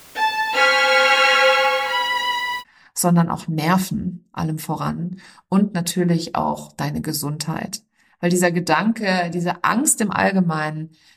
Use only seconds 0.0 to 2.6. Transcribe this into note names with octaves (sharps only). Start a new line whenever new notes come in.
A5
C5 G#5 C#6 F6 B6
B5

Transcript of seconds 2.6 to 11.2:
sondern auch Nerven, allem voran und natürlich auch deine Gesundheit. Weil dieser Gedanke, diese Angst im Allgemeinen